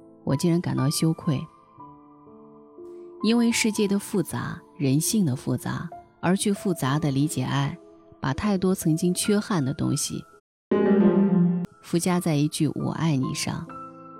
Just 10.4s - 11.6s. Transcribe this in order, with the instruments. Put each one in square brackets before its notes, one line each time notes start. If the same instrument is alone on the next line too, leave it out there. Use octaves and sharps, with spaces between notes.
[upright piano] G#3
G3
[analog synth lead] G#3
[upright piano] F3 [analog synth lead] G3
[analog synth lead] G3
F3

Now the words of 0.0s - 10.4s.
我竟然感到羞愧。因为世界的复杂，人性的复杂，而去复杂的理解爱，把太多曾经缺憾的东西